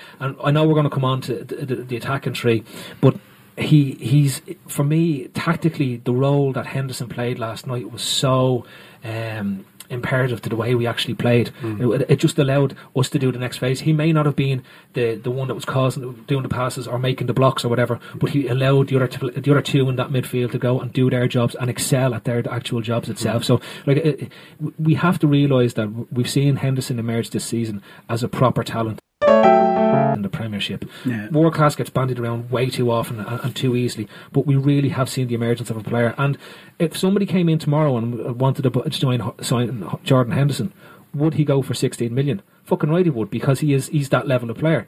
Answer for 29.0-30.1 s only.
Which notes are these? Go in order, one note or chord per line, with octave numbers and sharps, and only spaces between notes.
D5
A3 C#5
F#3 E5 G5
F#3
A3
C#3